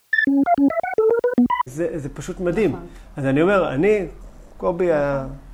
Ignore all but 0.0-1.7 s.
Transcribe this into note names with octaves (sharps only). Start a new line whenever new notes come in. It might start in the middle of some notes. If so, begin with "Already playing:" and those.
A6
C#4
F5
C#4
E5
F#5
A4
A#4
B4
B3
B5